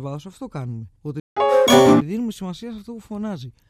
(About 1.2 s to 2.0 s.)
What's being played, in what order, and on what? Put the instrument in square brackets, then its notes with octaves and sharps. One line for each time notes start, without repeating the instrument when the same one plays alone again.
[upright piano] G#4 C#5
[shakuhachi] C5
[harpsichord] C3 D5 C#6 [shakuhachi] B3 [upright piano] C#5
[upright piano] C2 A#2 E3 [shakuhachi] D4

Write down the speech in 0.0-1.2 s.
βάθος αυτό κάνουμε. Ότι